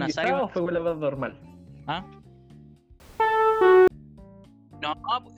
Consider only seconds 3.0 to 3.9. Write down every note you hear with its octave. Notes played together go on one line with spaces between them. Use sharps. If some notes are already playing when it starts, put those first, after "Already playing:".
A4
F#4